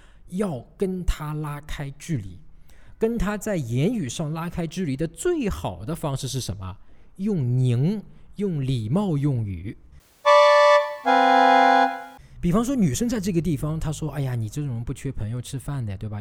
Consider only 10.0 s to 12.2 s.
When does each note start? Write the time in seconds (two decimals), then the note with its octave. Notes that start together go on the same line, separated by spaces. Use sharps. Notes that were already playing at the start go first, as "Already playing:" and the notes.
10.26 D5 A5 B5 C#6 D6
11.06 C4 B4 F5 G#5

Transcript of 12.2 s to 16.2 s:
比方说，女生在这个地方，她说：“哎呀，你这种人不缺朋友吃饭的，对吧？